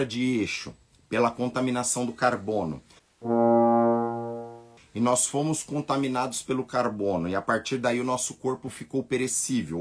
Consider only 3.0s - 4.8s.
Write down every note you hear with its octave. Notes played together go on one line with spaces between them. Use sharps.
A#2